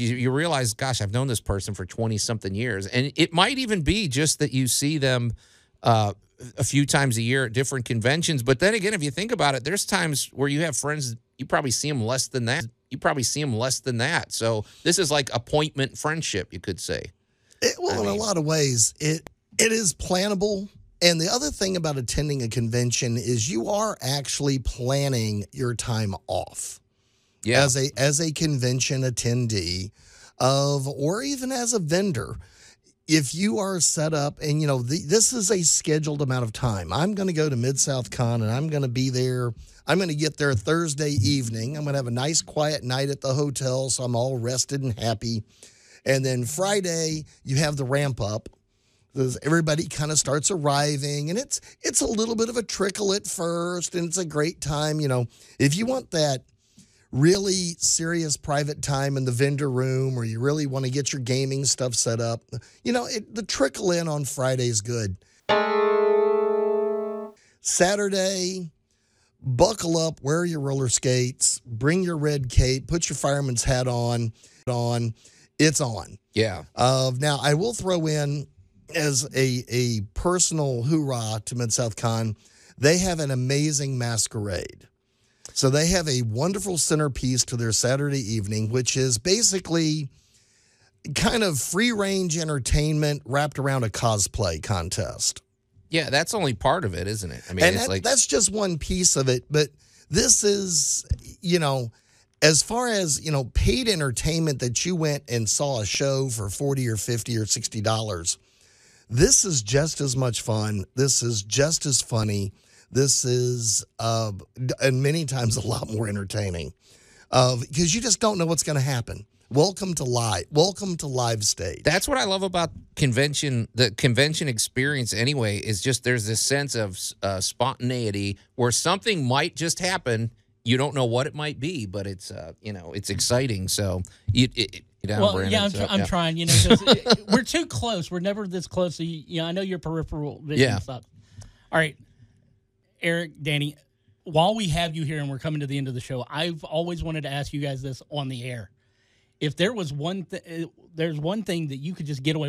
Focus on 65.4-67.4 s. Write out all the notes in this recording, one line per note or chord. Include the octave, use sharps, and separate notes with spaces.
G#3 A3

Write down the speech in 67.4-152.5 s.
Saturday, buckle up, wear your roller skates, bring your red cape, put your fireman's hat on. On, it's on. yeah. Of now, I will throw in as a a personal hoorah to Mid South Con. They have an amazing masquerade. So they have a wonderful centerpiece to their Saturday evening, which is basically kind of free range entertainment wrapped around a cosplay contest. Yeah, that's only part of it, isn't it? I mean, and it's that- like that's just one piece of it. But this is, you know, as far as you know, paid entertainment that you went and saw a show for forty or fifty or sixty dollars. This is just as much fun. This is just as funny. This is, uh, and many times a lot more entertaining, of because you just don't know what's going to happen. Welcome to live. Welcome to live stage. that's what I love about convention. The convention experience, anyway, is just there's this sense of uh, spontaneity where something might just happen. You don't know what it might be, but it's uh, you know it's exciting. So you, it, know, well, Brandon, yeah, I'm, so, I'm yeah. trying. You know, it- we're too close. We're never this close. So you, you know, I know your peripheral vision Yeah. sucks. All right, Eric, Danny, while we have you here and we're coming to the end of the show, I've always wanted to ask you guys this on the air. If there was one, th- uh, there's one thing that you could just get away